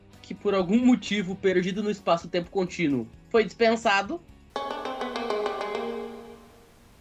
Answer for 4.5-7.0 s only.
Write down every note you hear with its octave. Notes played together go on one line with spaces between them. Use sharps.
C#4
D4
C4
B3
A#3
G#3
G3
G#3
A#3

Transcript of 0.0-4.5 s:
que por algum motivo perdido no espaço-tempo contínuo foi dispensado.